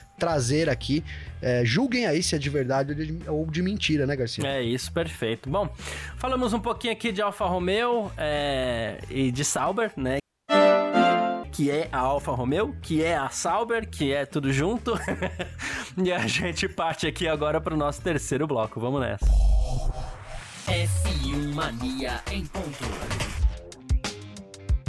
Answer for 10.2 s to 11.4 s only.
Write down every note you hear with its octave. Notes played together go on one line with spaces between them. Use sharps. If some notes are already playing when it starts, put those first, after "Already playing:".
G3 B3 D4 E5
F3 A3 C4 F5